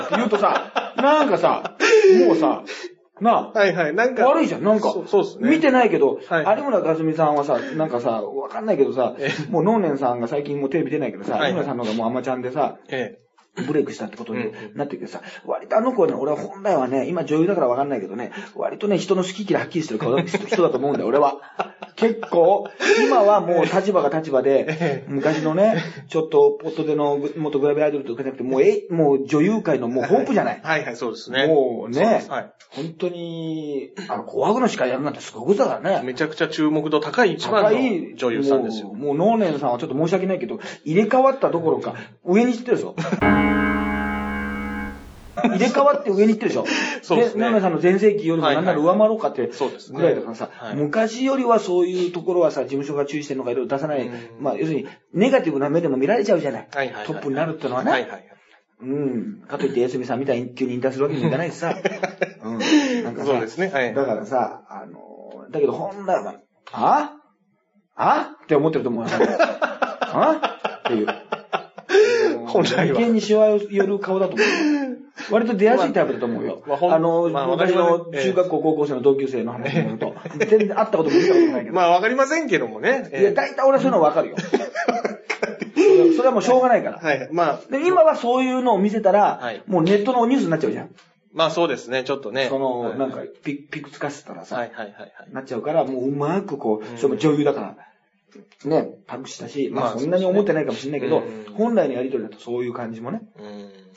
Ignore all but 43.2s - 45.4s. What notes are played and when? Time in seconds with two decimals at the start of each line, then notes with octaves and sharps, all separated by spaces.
43.21 C#2 D3 G#3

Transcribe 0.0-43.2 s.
って言うとさ、なんかさ、もうさ、なあ、はいはい。なんか。悪いじゃん、なんか。そうそうですね。見てないけど、はい有村架純さんはさ、なんかさ、わかんないけどさえ、もう能年さんが最近もうテレビ出ないけどさ、はい有村さんの方がもうアマちゃんでさ、えブレイクしたってことになってるけどさ、割とあの子はね、俺は本来はね、今女優だからわかんないけどね、割とね、人の好き嫌いはっきりしてる顔だ人だと思うんだよ、俺は。結構、今はもう立場が立場で、 昔のね、ちょっとポットでの元グラビアアイドルとかじゃなくて、もうえ、もう女優界のもうホープじゃない？はいはい、そうですね。もうねはい。本当に、あの、紅白の司会やるなんてすごいことだからね。めちゃくちゃ注目度高い一番の高い女優さんですよ。もう、もう、能年さんはちょっと申し訳ないけど、入れ替わったどころか、上に行ってるでしょ。